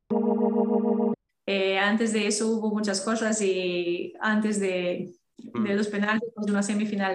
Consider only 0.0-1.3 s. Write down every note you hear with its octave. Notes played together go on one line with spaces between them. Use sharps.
G#3 A#3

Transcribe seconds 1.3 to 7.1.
Eh, antes de eso hubo muchas cosas y antes de, de los penaltis, pues una semifinal